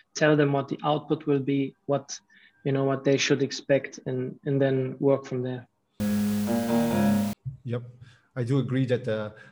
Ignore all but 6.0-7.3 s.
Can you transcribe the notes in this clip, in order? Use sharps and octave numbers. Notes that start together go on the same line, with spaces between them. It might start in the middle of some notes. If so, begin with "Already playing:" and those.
Already playing: G#2
A#2
A#2 D#3
G#2 C#3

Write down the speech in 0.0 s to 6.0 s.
Tell them what the output will be what you know what they should expect and and then work from there.